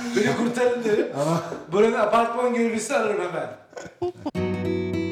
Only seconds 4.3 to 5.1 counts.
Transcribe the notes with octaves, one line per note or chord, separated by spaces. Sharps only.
G2 F#3 B3 D#4 F#4
F#4
E4
E4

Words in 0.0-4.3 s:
Beni kurtarın derim. Buranın apartman görevlisi ararım hemen.